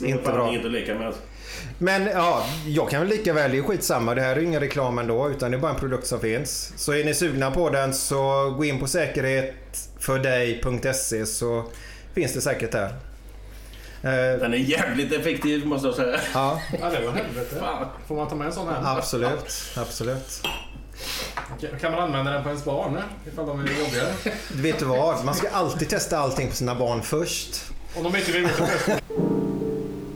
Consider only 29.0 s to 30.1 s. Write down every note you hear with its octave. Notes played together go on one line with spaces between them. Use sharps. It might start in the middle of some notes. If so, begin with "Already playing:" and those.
A4
C#3 E3 G3 A#3 D4 G#4
A4
A4